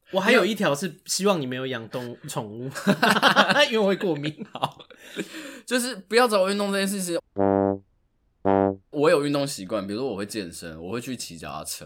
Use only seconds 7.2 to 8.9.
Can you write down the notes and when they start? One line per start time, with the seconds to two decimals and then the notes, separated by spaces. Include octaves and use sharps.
7.38 G2
8.46 G2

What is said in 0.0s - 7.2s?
我还有一条是希望你没有养动宠物，因为我会过敏。好，就是不要找我运动这件事情。